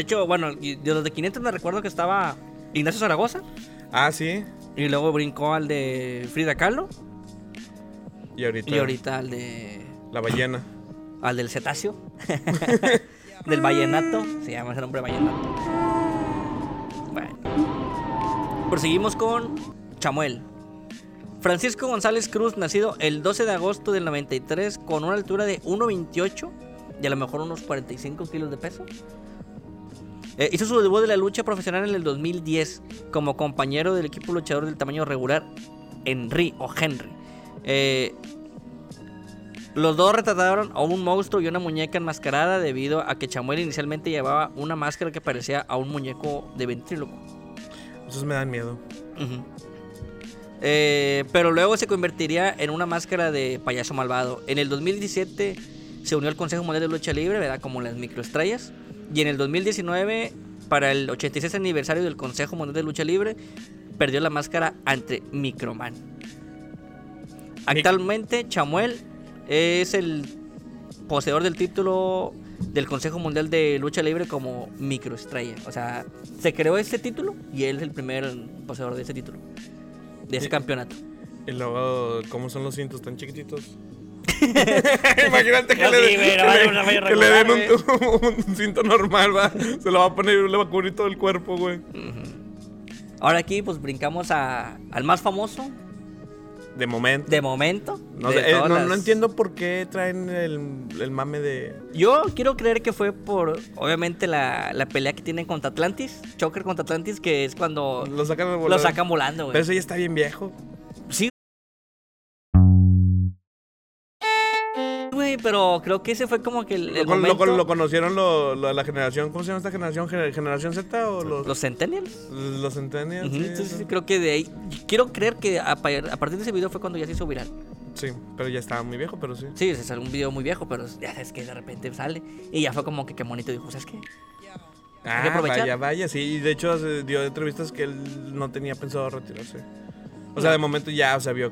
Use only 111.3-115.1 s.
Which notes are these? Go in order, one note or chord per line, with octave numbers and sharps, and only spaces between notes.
F#2
A4
C4